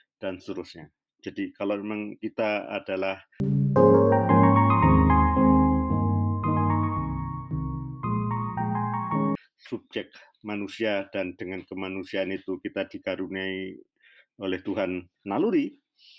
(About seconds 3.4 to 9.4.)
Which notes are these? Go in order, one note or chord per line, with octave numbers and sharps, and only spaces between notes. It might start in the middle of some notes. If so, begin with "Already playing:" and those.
Already playing: C#3 G3
G#2 F3 A#3 C#4 G#4 C5
A#4 C#5
G5 A#5
G#2 F3 A#3 C#4 G#5 C6
A#5 C#6
A#5 C#6
C6 D#6
D#2 D#3 G#3 C4 A#5 C#6
G#5 C6
D#2 D#3 G#3 C4
G2 D#3 A#3 D#4
G2 D#3 A#3 D#4 C6 D#6
G#5 C6
A#5 C#6
A#5 C#6
C2 C3 D#3
C2 C3 D#3
A#2 F3 G#3 C6 D#6
A#5 C#6
A#2 F3 G#3 G5 A#5
G#5 C6
A#5 C#6
D#3 G#3 C#4 A#5 C#6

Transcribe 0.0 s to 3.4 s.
dan seterusnya. Jadi kalau memang kita adalah